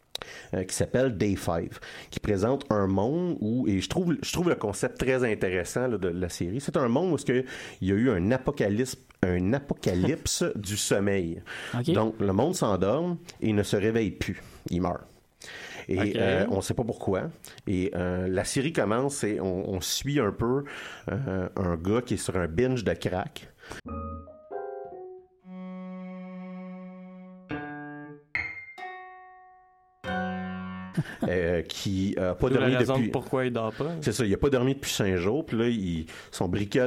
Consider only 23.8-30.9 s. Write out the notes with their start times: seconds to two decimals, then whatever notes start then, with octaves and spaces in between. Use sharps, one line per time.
23.85 E2 A3 A#3 C#4 D#6
24.27 D#5
24.51 G4 G#4 B4 C5 F5 G5
24.92 F#4
25.43 F#3
27.51 D3
28.35 C7
28.78 F#4
30.04 F#2 C5 F#5